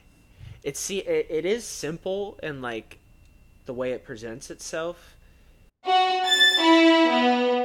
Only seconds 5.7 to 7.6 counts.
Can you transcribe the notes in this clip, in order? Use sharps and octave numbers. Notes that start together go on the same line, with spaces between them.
F#4
A6
E4
B3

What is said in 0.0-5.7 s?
it's see it, it is simple and like the way it presents itself,